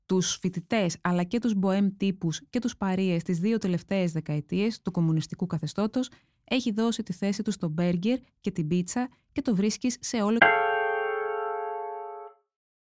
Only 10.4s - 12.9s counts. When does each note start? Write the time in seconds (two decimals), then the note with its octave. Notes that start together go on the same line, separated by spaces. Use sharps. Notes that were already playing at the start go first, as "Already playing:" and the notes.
10.42 G#4 A4 C#5 F5 G5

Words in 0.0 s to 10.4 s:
τους φοιτητές αλλά και τους μποέμ τύπους και τους παρείες τις δύο τελευταίες δεκαετίες του κομμουνιστικού καθεστώτος έχει δώσει τη θέση του στο μπέργκερ και την πίτσα και το βρίσκεις σε όλο